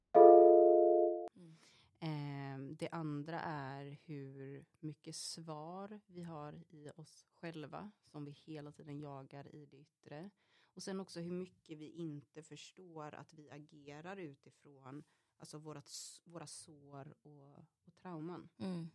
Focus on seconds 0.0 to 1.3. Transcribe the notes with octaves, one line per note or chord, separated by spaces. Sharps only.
F4 G#4 A4 D#5 F5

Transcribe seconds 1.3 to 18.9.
Mm. Ehm, det andra är hur mycket svar vi har i oss själva som vi hela tiden jagar i det yttre. Och sen också hur mycket vi inte förstår att vi agerar utifrån alltså vårat, våra sår och, och trauman.